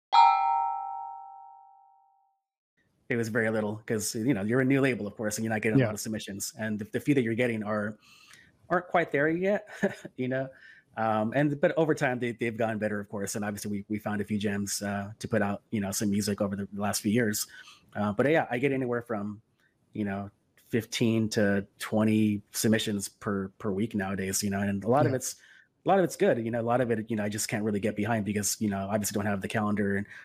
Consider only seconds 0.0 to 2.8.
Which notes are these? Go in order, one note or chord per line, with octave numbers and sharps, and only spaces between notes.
G5 G#5 A#5 E6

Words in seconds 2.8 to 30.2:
it was very little because you know you're a new label, of course, and you're not getting yeah. a lot of submissions, and the, the few that you're getting are aren't quite there yet, you know. Um, and but over time they they've gotten better, of course, and obviously we we found a few gems uh, to put out, you know, some music over the last few years. Uh, but yeah, I get anywhere from you know 15 to 20 submissions per per week nowadays you know and a lot yeah. of it's a lot of it's good you know a lot of it you know i just can't really get behind because you know obviously don't have the calendar and